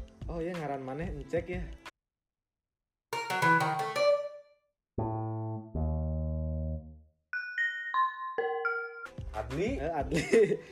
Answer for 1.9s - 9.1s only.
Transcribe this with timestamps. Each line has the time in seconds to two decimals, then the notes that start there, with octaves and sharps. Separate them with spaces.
3.13 A#4
3.30 F#3
3.42 E3
3.60 D#3
3.79 A3
3.96 D5
4.98 A2
5.75 D#2
7.33 F#6
7.58 A#6
7.94 C6
8.38 A#4
8.65 F6